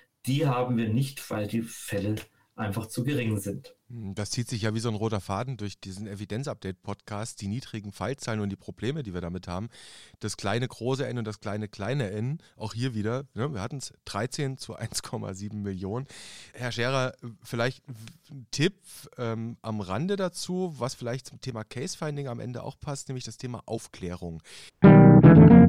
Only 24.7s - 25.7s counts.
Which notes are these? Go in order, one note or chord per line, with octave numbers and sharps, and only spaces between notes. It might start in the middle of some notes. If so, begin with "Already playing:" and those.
B1 D#3 G3
C#2 D3 E3 G#3
A1 E2 D3 A3
F#1 F2 A#3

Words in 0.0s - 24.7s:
die haben wir nicht, weil die Fälle einfach zu gering sind. Hm, das zieht sich ja wie so ein roter Faden durch diesen Evidenz-Update-Podcast, die niedrigen Fallzahlen und die Probleme, die wir damit haben. Das kleine große N und das kleine kleine N, auch hier wieder, ne, wir hatten es 13 zu 1,7 Millionen. Herr Scherer, vielleicht ein Tipp ähm, am Rande dazu, was vielleicht zum Thema Case-Finding am Ende auch passt, nämlich das Thema Aufklärung.